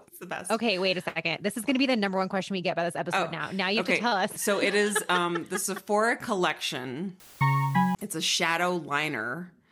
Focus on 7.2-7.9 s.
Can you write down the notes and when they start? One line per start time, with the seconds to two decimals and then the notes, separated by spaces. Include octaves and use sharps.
7.41 C#3 A#5 C#6
7.75 F#3 G#5 B5